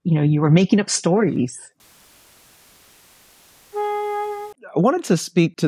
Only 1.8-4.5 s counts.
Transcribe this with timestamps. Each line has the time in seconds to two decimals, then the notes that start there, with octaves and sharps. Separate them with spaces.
3.73 G#4